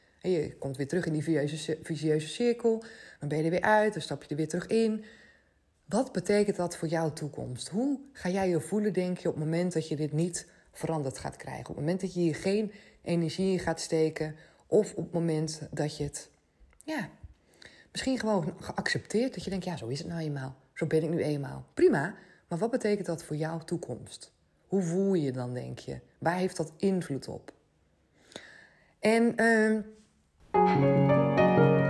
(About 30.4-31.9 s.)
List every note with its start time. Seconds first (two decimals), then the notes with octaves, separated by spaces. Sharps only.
30.54 F#3 G#4
30.75 C#3
30.82 C#5
30.96 C#3
31.09 D5
31.17 A#3
31.37 F#3 D#5
31.57 C#3 A#4